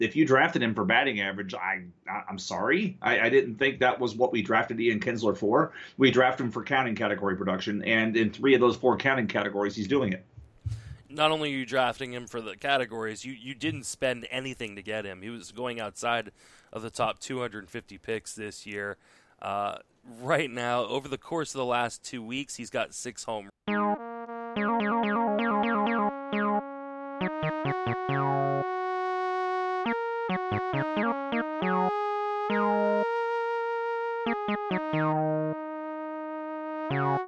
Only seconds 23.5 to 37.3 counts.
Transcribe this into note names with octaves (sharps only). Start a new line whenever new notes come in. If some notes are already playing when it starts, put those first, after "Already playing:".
G#3 D#4
A#3
A#3
G#3 C#4
A#3
G#3
A#3
G#3
A#3
G#3
A#3
G#3
A#3
G#3
A#3
G#3
G#3
F#3 D#4
D#3
C#3 F#4
A#2
C#3
A#3 A#4
F#3 F#4
G#2
C#3 D#4
G#3
A#3 C#4
A#3 D#4
F#3 G#4
G#3 A#4
A#3 G#4
G#3
F#3 D#4
D#3
D#4
C#3 F#4